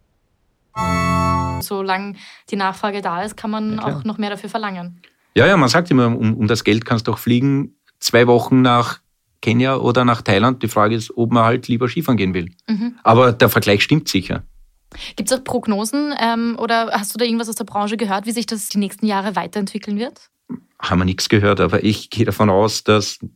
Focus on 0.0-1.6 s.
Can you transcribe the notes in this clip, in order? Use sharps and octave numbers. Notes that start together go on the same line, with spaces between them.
F2 C3 E5 A5 C#6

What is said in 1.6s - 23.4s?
solange die Nachfrage da ist, kann man ja, auch noch mehr dafür verlangen. Ja, ja, man sagt immer, um, um das Geld kannst du auch fliegen, zwei Wochen nach Kenia oder nach Thailand. Die Frage ist, ob man halt lieber Skifahren gehen will. Mhm. Aber der Vergleich stimmt sicher. Gibt es auch Prognosen ähm, oder hast du da irgendwas aus der Branche gehört, wie sich das die nächsten Jahre weiterentwickeln wird? Haben wir nichts gehört, aber ich gehe davon aus, dass